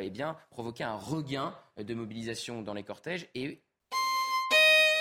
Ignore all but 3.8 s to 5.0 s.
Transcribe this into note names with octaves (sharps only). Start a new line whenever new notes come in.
C6
D#5